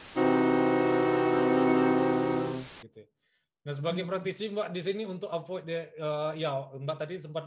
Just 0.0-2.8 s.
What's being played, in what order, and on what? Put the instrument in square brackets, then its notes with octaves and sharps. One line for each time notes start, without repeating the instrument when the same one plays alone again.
[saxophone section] C3 E3 C4 D#4 F#4